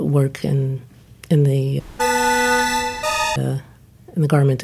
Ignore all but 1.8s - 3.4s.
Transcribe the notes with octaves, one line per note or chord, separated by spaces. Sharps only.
B3 A5 B6 E7
D#5 A5 A#5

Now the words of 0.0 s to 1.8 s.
work in in the